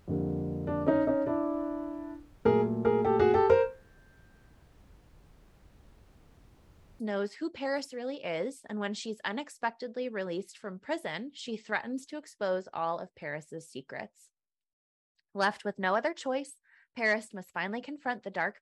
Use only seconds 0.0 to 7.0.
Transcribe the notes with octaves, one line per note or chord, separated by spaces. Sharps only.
F2 D3 G3 A#3
D4
C#4 D#4
C#4 D#4
D4 E4
A#2 F#3 A3 G#4 A#4
G#4 A#4
G4 A4
F#4 G#4
G4 A4
A#4 C5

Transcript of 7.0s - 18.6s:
knows who Paris really is, and when she's unexpectedly released from prison, she threatens to expose all of Paris's secrets. Left with no other choice, Paris must finally confront the dark